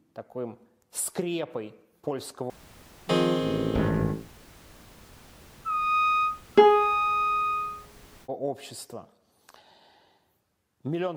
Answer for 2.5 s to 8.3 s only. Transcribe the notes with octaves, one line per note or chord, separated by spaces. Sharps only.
D#3 F3 C4 G#4
A1
G#1 G2
D#6
G#4 D#6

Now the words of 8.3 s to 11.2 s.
общества– Миллион